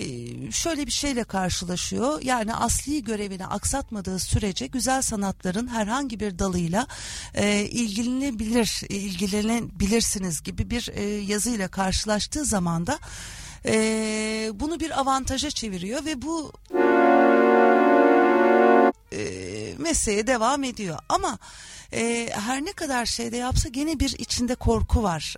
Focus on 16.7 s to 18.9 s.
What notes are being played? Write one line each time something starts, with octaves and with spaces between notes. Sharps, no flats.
A#3 C#4 D4 F4 F#4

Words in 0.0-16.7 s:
şöyle bir şeyle karşılaşıyor. Yani asli görevini aksatmadığı sürece güzel sanatların herhangi bir dalıyla e, ilgilenebilir, ilgilenebilirsiniz gibi bir e, yazıyla karşılaştığı zaman da e, bunu bir avantaja çeviriyor ve bu